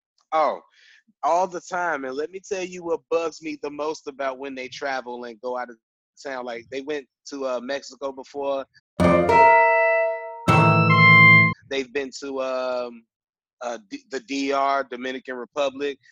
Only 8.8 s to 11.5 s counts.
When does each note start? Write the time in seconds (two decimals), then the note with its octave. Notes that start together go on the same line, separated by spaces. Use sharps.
9.00 F2 F3 D5
9.29 A#4 E5
10.48 A2 D#3 E3 E6
10.90 C6